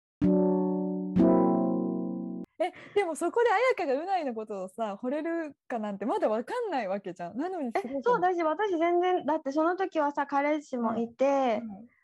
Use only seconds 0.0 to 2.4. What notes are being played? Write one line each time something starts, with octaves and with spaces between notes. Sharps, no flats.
F#3 D4
F#3 A#3 C4 E4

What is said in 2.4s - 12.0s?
えでもそこで彩香がうないのことをさ惚れるかなんてまだわかんないわけじゃん。なのにえそうだし私全然だってその時はさ彼氏もいて、うん